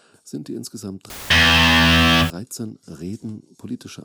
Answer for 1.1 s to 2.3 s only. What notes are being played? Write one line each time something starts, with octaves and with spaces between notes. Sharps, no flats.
E2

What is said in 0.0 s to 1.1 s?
sind die insgesamt